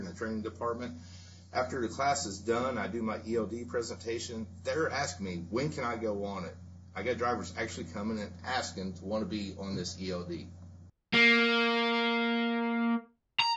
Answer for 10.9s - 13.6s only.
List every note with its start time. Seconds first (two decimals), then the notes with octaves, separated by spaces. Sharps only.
11.14 A#3
13.40 A#5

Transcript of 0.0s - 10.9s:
in the training department. After the class is done, I do my ELD presentation. They're asking me, when can I go on it? I got drivers actually coming and asking to want to be on this ELD.